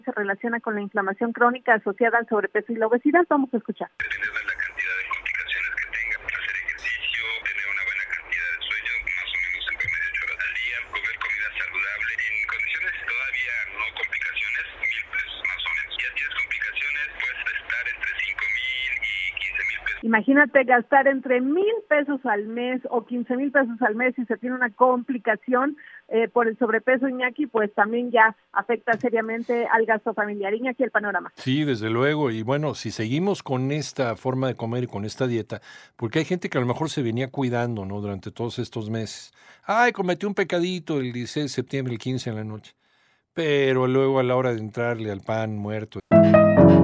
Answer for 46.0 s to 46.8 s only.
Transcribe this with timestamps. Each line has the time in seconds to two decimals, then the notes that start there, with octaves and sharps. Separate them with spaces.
46.11 G#2 E3 E5
46.34 D#5
46.57 F#2 C#3 E3 D5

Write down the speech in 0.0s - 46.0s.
se relaciona con la inflamación crónica asociada al sobrepeso y la obesidad. Vamos a escuchar. Imagínate gastar entre mil pesos al mes o 15 mil pesos al mes si se tiene una complicación eh, por el sobrepeso Iñaki, pues también ya afecta seriamente al gasto familiar. Iñaki, el panorama. Sí, desde luego. Y bueno, si seguimos con esta forma de comer y con esta dieta, porque hay gente que a lo mejor se venía cuidando, ¿no? Durante todos estos meses. Ay, cometí un pecadito el 16 de septiembre, el 15 en la noche. Pero luego a la hora de entrarle al pan muerto,